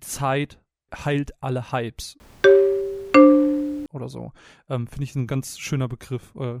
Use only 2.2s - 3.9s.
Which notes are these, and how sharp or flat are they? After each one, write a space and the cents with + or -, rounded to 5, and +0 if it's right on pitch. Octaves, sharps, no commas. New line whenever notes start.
G4 +0 C#5 +0
D4 +0 C5 +5